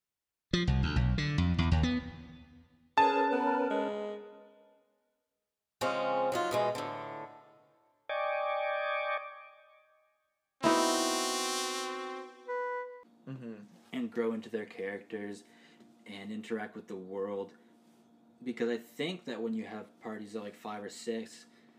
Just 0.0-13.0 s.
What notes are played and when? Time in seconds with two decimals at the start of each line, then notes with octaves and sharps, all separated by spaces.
0.53 F3
0.67 C2
0.83 D2
0.96 B1
1.18 D3
1.38 F2
1.58 E2
1.72 D#2
1.83 B3
2.98 C#4 G#4 A#4 B4 A5
3.32 B3
3.70 G#3
5.81 C#3 F3 G#3 C4 C#4
6.32 F#3 D#4 F4
6.51 B2 E3 G#3
6.75 A2 D3
8.09 D5 D#5 G5 G#5 C#6 D6
10.64 B3 C4 D#4 E4 F#4
12.48 B4